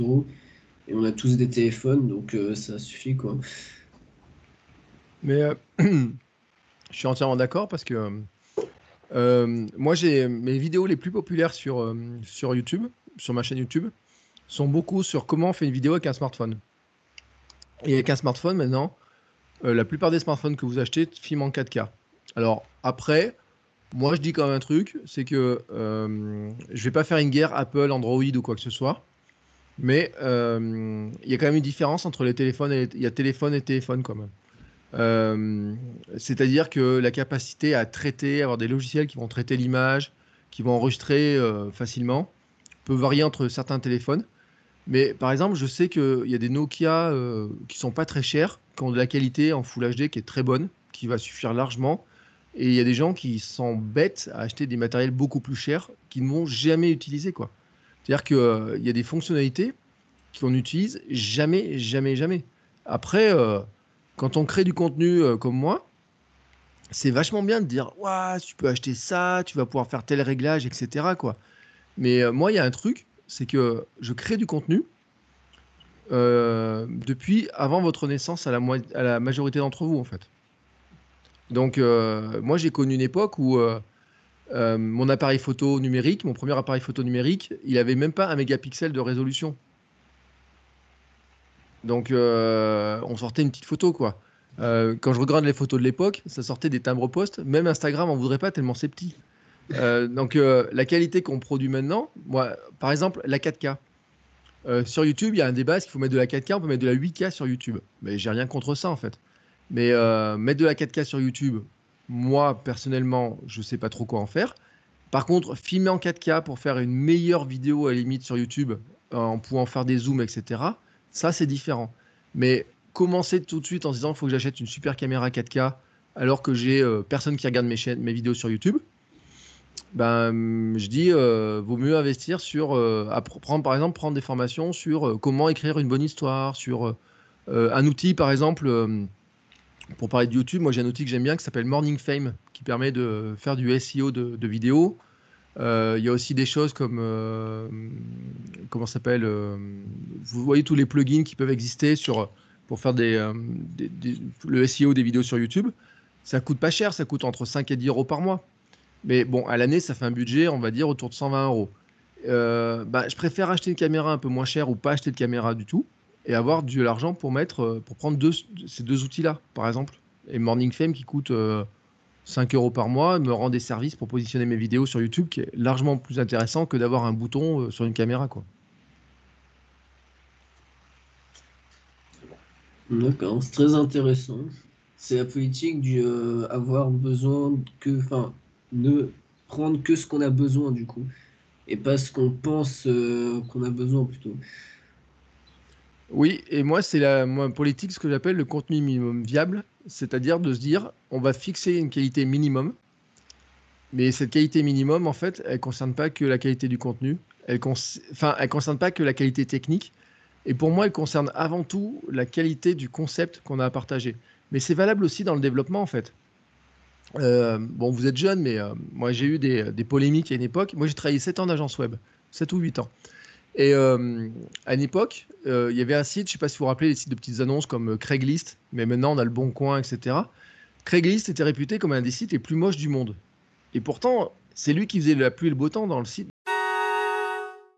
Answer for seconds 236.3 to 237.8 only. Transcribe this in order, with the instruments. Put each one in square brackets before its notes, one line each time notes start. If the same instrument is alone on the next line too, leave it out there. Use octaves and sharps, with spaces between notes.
[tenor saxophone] F#4 [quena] G#4 [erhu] A#5